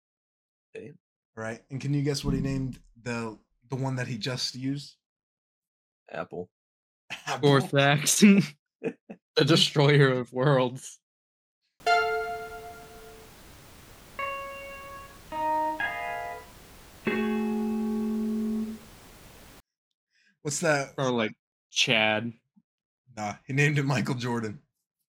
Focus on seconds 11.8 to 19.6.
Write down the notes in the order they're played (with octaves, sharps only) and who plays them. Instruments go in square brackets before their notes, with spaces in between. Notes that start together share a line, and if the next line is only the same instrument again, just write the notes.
[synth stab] A4 F5 F6
[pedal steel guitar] C#5
D#4
A4 B4 D#5 F5 G#5
[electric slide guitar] A3 F#4 G#4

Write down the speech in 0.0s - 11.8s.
Damn. Right. And can you guess what he named the the one that he just used? Apple. Apple. Orthax. the destroyer of worlds.